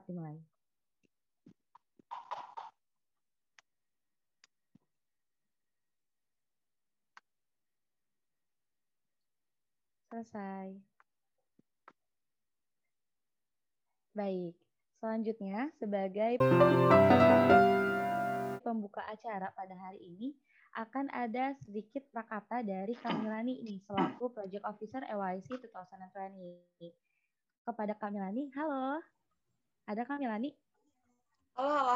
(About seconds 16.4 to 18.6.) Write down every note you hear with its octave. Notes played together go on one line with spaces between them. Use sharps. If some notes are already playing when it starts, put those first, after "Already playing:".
Already playing: C3 C5
F3
D5
C3
G2 E5
B3
E5
B3
G3 F5